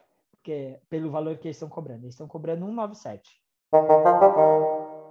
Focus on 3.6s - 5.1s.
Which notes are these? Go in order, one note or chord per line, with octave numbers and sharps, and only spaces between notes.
D#3
D#3
F3
G3
D#3